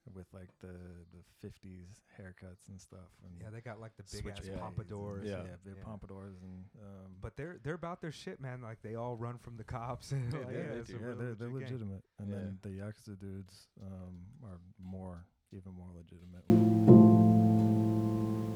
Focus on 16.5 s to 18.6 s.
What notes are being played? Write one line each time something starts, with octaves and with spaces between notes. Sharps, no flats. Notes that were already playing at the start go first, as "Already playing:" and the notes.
Already playing: A2 F3 A3
A2 F3 A3